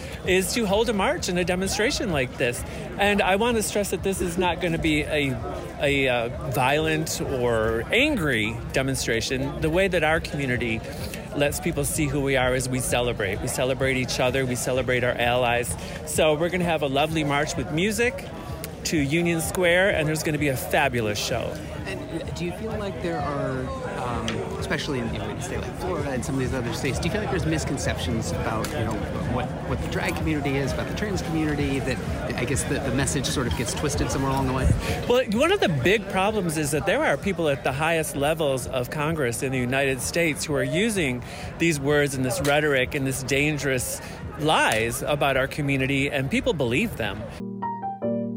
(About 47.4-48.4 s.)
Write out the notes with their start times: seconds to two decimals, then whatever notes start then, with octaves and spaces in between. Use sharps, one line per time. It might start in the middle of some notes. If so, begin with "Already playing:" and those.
Already playing: A#2 G3 A#3
47.62 A#5
47.82 G5
48.02 A#2 G3 A#3 D5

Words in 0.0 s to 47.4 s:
is to hold a march and a demonstration like this. And I want to stress that this is not going to be a a uh, violent or angry demonstration. The way that our community lets people see who we are as we celebrate. We celebrate each other, we celebrate our allies. So we're going to have a lovely march with music to Union Square, and there's going to be a fabulous show. And do you feel like there are, um, especially in, you know, in a state like Florida and some of these other states, do you feel like there's misconceptions about you know what, what the drag community is, about the trans community, that I guess the, the message sort of gets twisted somewhere along the way? Well, one of the big problems is that there are people at the highest levels of Congress in the United States who are using these words and this rhetoric and this dangerous lies about our community and people believe them.